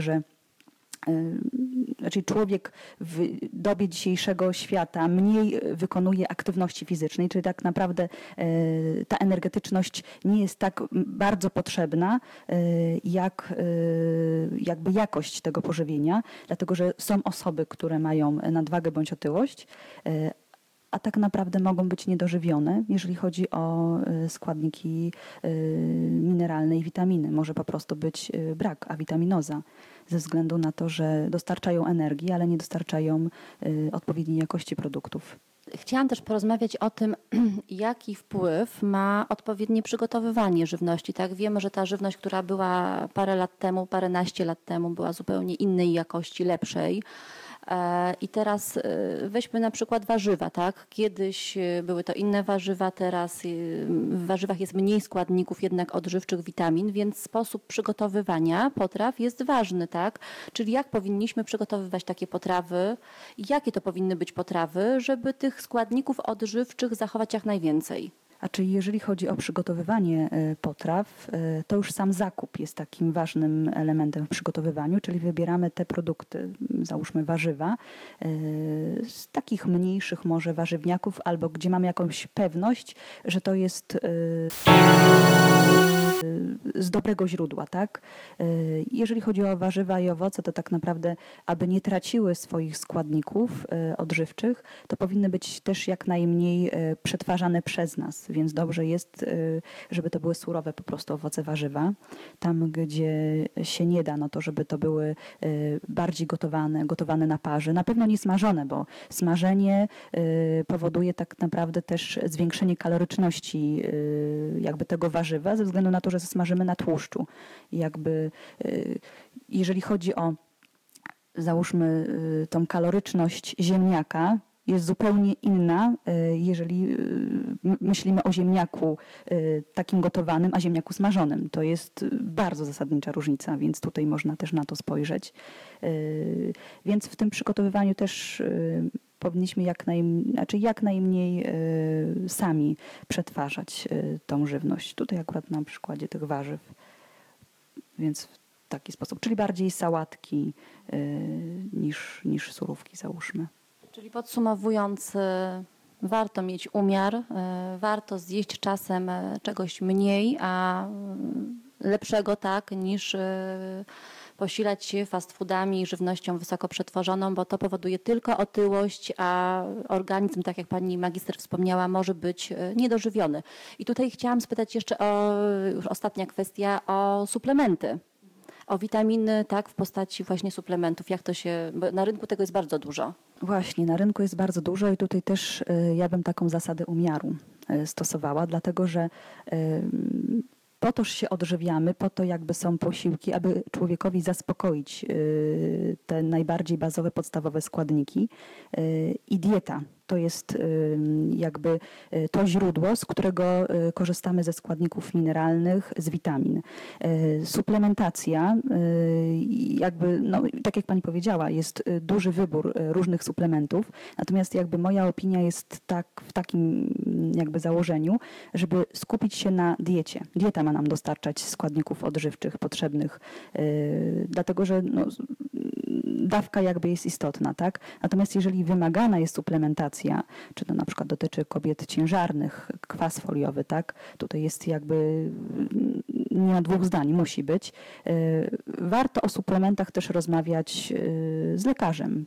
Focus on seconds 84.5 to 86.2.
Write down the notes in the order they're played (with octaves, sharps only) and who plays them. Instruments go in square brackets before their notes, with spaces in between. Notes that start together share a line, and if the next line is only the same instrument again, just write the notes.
[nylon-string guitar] C3 D#3 [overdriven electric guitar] F3 [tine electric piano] D#4 A4 C#5 [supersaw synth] F#4 F#6